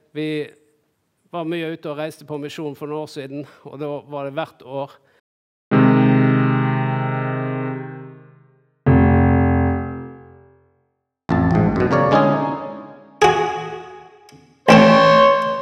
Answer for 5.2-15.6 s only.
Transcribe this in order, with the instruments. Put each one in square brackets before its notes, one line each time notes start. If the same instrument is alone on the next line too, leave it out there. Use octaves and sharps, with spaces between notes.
[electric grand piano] C3 D#3 G#3
[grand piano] F1
[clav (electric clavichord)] A1 F2 A5
A1 G#2
F#2 B2
C#3 A#4 C#5 D5
D3 G#3 C#4 D#4 E4 G#4
[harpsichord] F#4 G#4
[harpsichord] A1 C4 A5 [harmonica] C#5 C6